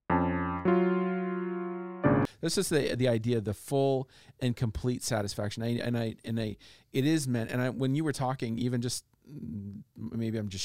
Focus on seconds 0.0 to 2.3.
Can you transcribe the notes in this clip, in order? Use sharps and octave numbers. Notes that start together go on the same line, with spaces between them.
F2 C#4 A5
F#3 F4
G#1 A#2 C#3 D4 D5